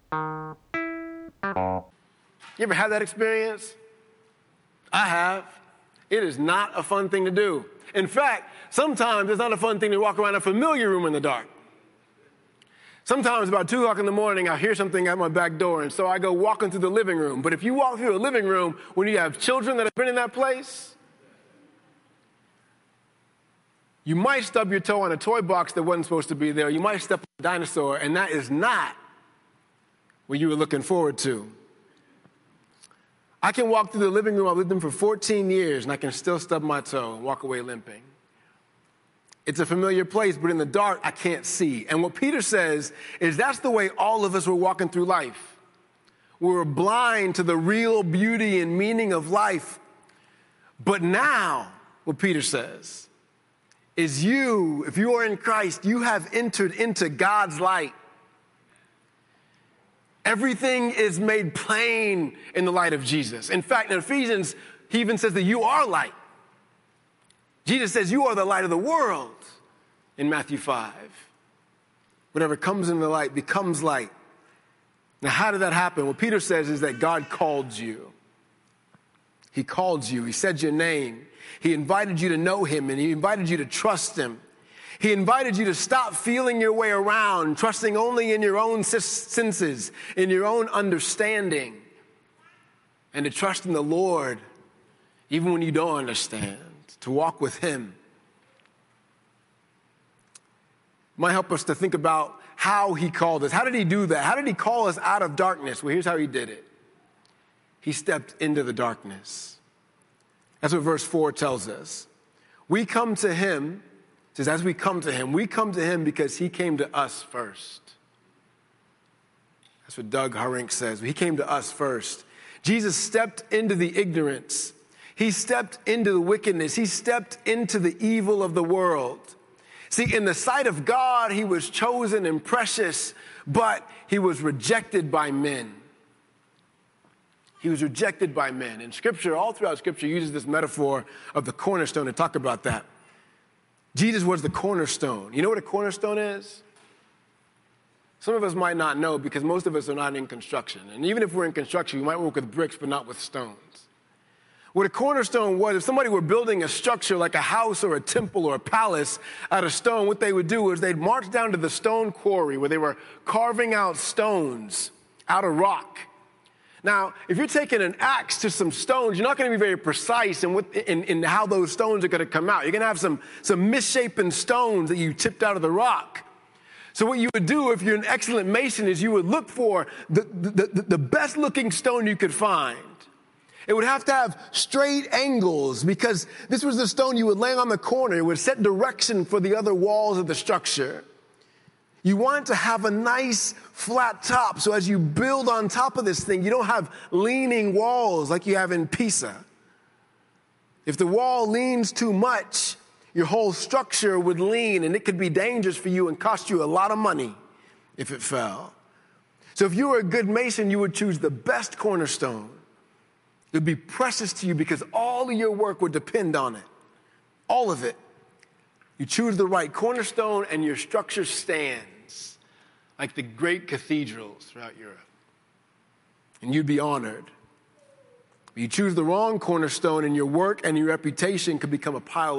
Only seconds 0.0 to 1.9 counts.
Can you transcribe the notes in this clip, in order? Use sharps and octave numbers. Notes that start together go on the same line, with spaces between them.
D#3
E4
G3
F#2